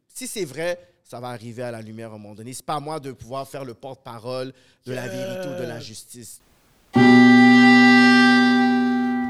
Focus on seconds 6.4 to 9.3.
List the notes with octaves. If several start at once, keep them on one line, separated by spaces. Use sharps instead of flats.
B2 G4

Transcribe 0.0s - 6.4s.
Si c'est vrai, ça va arriver à la lumière à un moment donné. C'est pas à moi de pouvoir faire le porte-parole de la vérité ou de la justice.